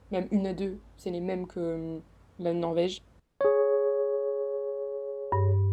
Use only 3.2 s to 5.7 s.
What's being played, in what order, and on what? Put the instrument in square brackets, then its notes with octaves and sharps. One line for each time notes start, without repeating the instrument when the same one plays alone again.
[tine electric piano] G#4 C#5
[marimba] G2